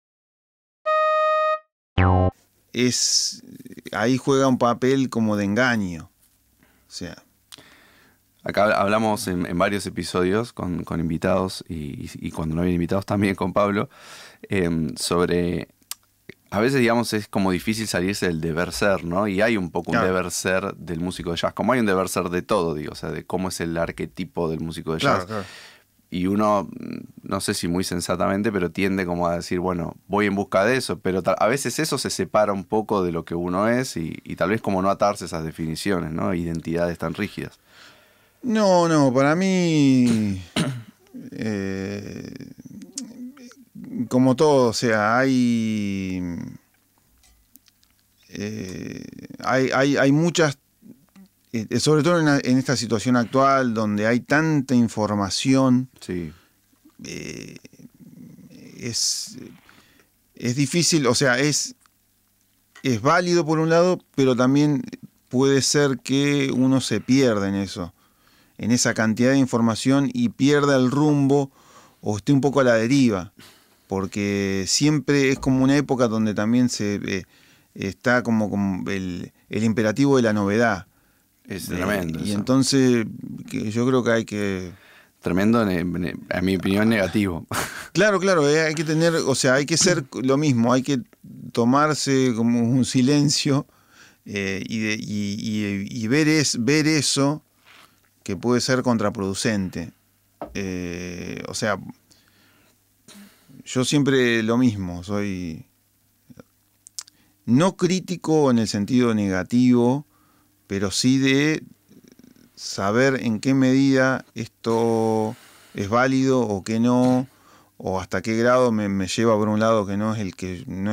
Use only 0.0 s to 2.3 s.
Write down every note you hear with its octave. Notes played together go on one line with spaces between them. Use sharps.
D#5
F#2 C4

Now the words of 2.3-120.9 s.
es ahí juega un papel como de engaño. O sea. Acá hablamos en, varios episodios con, invitados y, cuando no había invitados también con Pablo em, sobre a veces, digamos, es como difícil salirse del deber ser, ¿no? Y hay un poco un deber ser del músico de jazz, como hay un deber ser de todo, digo, o sea, de cómo es el arquetipo del músico de jazz. Y uno, no sé si muy sensatamente, pero tiende como a decir, bueno, voy en busca de eso, pero a veces eso se separa un poco de lo que uno es y, tal vez como no atarse esas definiciones, ¿no? Identidades tan rígidas. No, no, para mí... Eh, como todo, o sea, hay, eh, hay, hay, muchas, eh, sobre todo en, esta situación actual donde hay tanta información, sí. Eh, es, es difícil, o sea, es, es válido por un lado, pero también puede ser que uno se pierda en eso, en esa cantidad de información y pierda el rumbo o esté un poco a la deriva porque siempre es como una época donde también se eh, está como, como el, imperativo de la novedad. Es tremendo. Y entonces yo creo que hay que... Tremendo, en, mi opinión, negativo. Claro, claro, eh, hay que tener, o sea, hay que ser lo mismo, hay que tomarse como un silencio eh, y, ver, es, ver eso que puede ser contraproducente. o sea, yo siempre lo mismo, soy no crítico en el sentido negativo, pero sí de saber en qué medida esto es válido o qué no, o hasta qué grado me, lleva por un lado que no es el que no